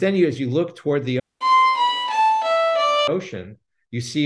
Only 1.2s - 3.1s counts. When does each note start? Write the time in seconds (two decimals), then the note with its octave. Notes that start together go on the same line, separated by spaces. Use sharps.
1.42 C6
1.77 B5
2.10 A5
2.43 E5
2.77 D5